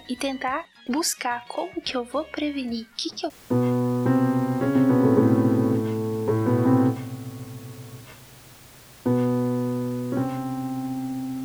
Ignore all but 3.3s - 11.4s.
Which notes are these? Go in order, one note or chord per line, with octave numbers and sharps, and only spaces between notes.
B2 B3
C3 C4
C#3 C#4
C3 C4
B2 B3
A2 A3
A2 A3
A2 A3
B2 B3
C3 C4
B2 B3
C#4
C3 C4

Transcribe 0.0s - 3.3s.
e tentar buscar como que eu vou prevenir, o que, que eu